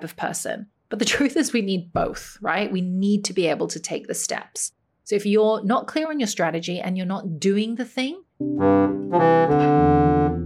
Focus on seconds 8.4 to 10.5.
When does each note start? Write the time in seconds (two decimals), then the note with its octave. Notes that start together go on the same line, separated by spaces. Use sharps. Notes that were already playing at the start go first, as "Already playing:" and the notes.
Already playing: C3 D4 G4
8.58 G2 G3
8.88 G4
9.12 F3
9.18 C3 E3
9.47 D3 C4
9.77 E2
10.06 F3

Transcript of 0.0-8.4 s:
of person. But the truth is, we need both, right? We need to be able to take the steps. So if you're not clear on your strategy and you're not doing the thing,